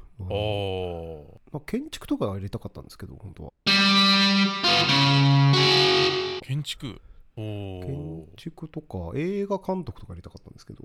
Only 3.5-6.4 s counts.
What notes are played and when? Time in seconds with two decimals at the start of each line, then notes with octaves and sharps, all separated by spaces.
3.67 G3
4.64 B3 F4
4.89 C#3
5.53 F#4 G#4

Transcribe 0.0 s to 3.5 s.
ああまあ建築とかやりたかったんですけど本当は。